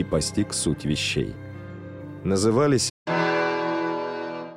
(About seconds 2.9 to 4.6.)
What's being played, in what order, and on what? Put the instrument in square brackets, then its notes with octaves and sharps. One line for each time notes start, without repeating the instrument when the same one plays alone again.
[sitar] E2 B2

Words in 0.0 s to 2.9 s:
постиг суть вещей. Назывались